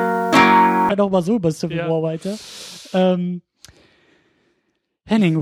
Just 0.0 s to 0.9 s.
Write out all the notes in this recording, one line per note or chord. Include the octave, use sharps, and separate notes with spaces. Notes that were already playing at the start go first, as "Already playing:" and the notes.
Already playing: F#3 A#3
F#3 A#3 C#4 E4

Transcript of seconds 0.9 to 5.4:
dann auch mal so über Civil Ja. War weiter. Ähm, Henning,